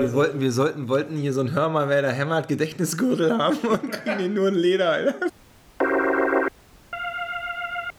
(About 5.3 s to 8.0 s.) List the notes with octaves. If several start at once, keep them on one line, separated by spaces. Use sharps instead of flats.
C#4 E4 F#4 G4 A#4 C5
F5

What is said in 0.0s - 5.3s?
Also wir wollten, wir sollten, wollten hier so ein Hör mal, wer da hämmert, Gedächtnisgürtel haben und kriegen hier nur ein Leder, Alter.